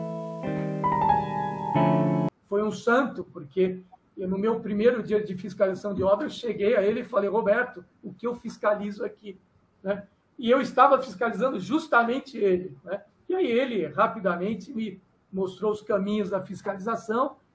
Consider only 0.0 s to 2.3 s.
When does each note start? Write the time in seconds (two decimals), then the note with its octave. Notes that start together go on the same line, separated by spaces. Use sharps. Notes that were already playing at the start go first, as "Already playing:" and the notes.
Already playing: E3 A3 E4
0.43 D#3 G3 C4
0.84 B5
0.92 A#5
1.01 A5
1.09 G#5
1.75 D3 F3 A3 C#4 E4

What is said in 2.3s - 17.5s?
foi um santo, porque eu, no meu primeiro dia de fiscalização de obra, eu cheguei a ele e falei, Roberto, o que eu fiscalizo aqui? Né? E eu estava fiscalizando justamente ele. Né? E aí ele rapidamente me mostrou os caminhos da fiscalização